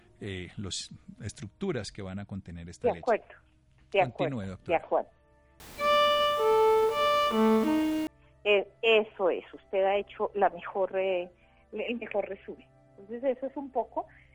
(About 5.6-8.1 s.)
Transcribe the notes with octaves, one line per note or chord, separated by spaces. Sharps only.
D5
A4
D5
A3
D#4